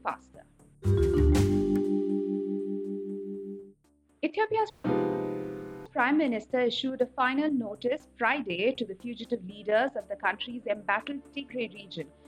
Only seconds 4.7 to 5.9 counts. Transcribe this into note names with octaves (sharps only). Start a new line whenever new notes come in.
C3 F3 G#3 B3 D#4
D#4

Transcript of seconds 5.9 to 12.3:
Prime Minister issued a final notice Friday to the fugitive leaders of the country's embattled Tigray region,